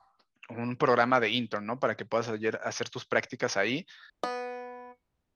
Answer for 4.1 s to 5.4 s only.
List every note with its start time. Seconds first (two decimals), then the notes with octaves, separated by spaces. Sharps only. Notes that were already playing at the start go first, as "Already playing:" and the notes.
4.23 B3